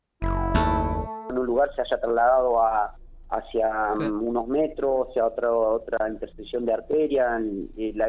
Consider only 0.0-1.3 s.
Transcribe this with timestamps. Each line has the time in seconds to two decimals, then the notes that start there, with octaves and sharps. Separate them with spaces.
0.22 F#1 E4
0.55 D#2 A3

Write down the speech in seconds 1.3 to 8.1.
en un lugar se haya trasladado a, hacia unos metros, hacia otra otra intersección de arteria en, la